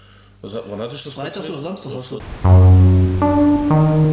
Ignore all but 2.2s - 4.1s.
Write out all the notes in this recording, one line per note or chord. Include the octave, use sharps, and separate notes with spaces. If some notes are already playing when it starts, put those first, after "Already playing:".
F#2
D4
D#3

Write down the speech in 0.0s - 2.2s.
hat, wann hatte ich das? Freitags oder Samstag hast du?